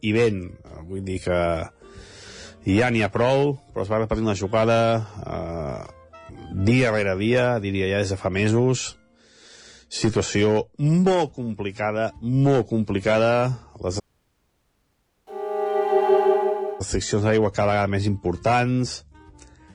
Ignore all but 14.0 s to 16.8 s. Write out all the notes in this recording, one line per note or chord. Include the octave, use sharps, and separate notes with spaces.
G#3 G4